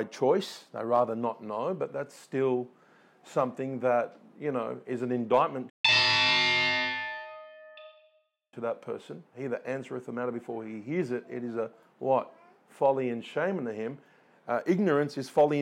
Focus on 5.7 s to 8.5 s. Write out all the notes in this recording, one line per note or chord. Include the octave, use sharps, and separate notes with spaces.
D#5 A5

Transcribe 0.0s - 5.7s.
choice. They rather not know, but that's still something that, you know, is an indictment